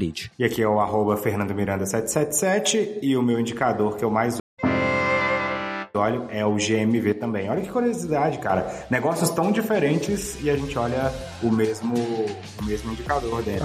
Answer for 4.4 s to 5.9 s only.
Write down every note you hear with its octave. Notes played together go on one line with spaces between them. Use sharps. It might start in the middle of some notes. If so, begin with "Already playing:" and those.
F2 G#2 C3 G3 D4 E4 C5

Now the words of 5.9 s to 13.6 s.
olho é o GMV também. Olha que curiosidade, cara. Negócios tão diferentes e a gente olha o mesmo, o mesmo indicador dentro.